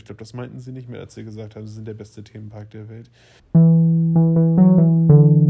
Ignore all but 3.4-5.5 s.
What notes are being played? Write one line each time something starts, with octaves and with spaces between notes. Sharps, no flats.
E3
E3
E3
F#3
E3
D3